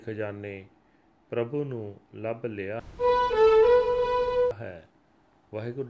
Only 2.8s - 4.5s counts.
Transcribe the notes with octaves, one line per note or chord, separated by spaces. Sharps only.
B4
A4
B4
B4